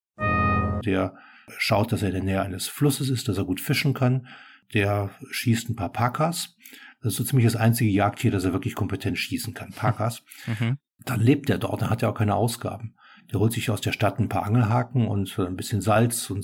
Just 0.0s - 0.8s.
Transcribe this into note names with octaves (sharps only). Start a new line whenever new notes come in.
F1 G#2 B2 D#5